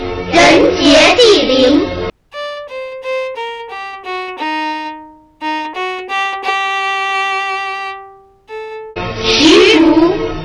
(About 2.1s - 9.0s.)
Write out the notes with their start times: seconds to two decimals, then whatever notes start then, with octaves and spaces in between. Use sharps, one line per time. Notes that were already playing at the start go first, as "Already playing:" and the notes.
2.34 D5
2.69 C5
3.03 C5
3.36 A#4
3.70 G4
4.04 F#4
4.38 D#4
5.41 D#4
5.75 F#4
6.09 G4
6.44 G4
8.49 A4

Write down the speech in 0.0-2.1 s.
人杰地灵，